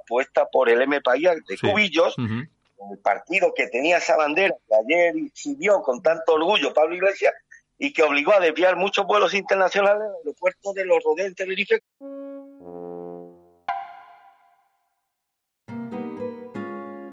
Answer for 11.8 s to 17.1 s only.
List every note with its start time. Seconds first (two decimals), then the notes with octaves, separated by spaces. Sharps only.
12.01 C#4
12.60 F2
13.68 F5 G5 B5
15.68 C3 A#3
15.91 G3 A#3 B3 D#4 G4
16.17 A#3 B4
16.54 G#3 C#4 F4